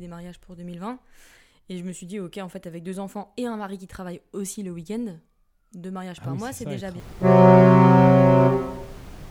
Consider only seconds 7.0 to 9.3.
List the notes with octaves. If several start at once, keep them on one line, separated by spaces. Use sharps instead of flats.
C3 F#3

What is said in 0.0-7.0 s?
des mariages pour 2020. Et je me suis dit, ok, en fait, avec deux enfants et un mari qui travaille aussi le week-end, deux mariages par ah mois, c'est déjà bien.